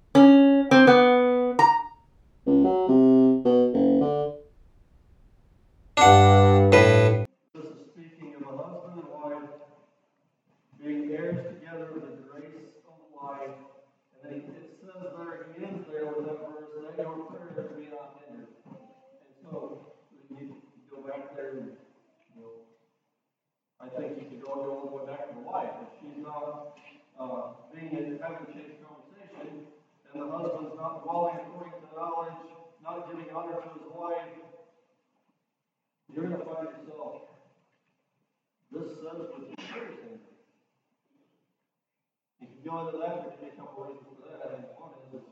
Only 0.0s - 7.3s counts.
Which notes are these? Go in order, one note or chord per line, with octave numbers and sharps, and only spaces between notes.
C#4
C4
B3
A#5
C#2
F#3
C3
B2
F#1
D3
G2 D4 F#5
A2 B4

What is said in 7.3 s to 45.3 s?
this is speaking of a husband and wife being heirs together of the grace of life. And then it says there, he ends there with that verse, that your prayers be not hindered. And so, we need to go back there I think you could go all the way back to the wife. If she's not, uh, being in, having a change conversation, and the husband's not dwelling according to knowledge, not giving honor to his wife, you're gonna find yourself, this says with hindered. You can go into that, but there's a couple reasons for that, and one is,